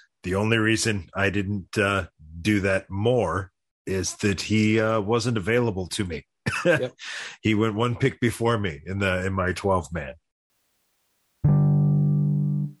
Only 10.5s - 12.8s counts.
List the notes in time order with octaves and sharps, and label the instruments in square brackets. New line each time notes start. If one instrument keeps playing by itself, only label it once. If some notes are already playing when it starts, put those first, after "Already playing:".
[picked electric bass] D3 G3